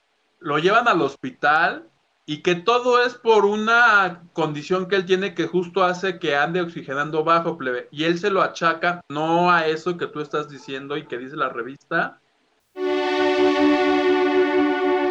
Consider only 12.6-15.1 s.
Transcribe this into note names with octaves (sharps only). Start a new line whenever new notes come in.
D4 F#4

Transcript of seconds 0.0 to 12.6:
lo llevan al hospital y que todo es por una condición que él tiene que justo hace que ande oxigenando bajo, plebe. Y él se lo achaca no a eso que tú estás diciendo y que dice la revista,